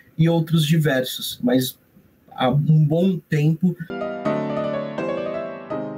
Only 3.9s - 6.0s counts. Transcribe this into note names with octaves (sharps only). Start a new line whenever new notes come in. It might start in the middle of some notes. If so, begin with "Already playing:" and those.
Already playing: E3 G3 B3 F5
D#5
D3 F#3 A3 C4 D#5
D5
D#5
D5
C#5
E3 G3 B3 C5
C#5
D5
D#5
E5
C3 D#3 G#3 C4 D#5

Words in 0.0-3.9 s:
e outros diversos. Mas há um bom tempo